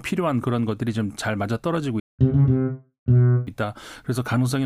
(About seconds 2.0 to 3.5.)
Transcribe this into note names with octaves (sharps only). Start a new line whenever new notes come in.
C3
C#3
C3
B2